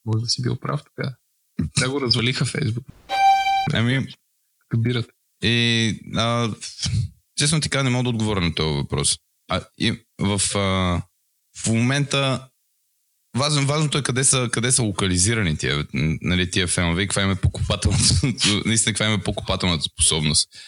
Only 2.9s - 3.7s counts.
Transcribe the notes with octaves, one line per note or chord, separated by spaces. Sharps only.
G5